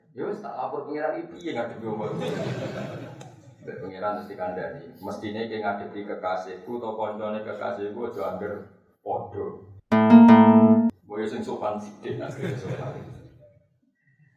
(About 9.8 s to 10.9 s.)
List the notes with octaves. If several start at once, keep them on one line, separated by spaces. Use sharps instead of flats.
A2
A#3
A2